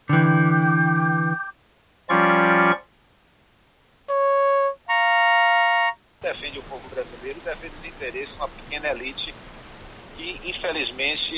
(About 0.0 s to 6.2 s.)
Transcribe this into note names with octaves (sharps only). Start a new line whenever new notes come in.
D3 E3 G5 D6 G6
F3 G3 C#4 F4 D5 C#6
C#5
F5 A#5 C#6